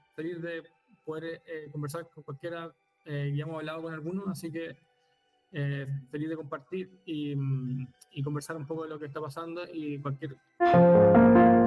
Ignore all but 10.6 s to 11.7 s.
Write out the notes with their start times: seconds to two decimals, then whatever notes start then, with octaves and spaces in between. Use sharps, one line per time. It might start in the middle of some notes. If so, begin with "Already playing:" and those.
Already playing: F4
10.74 F3
10.95 G#2
11.15 A#3
11.35 F4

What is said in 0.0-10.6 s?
feliz de poder eh, conversar con cualquiera. Eh, ya hemos hablado con algunos, así que eh, feliz de compartir y, conversar un poco de lo que está pasando y cualquier,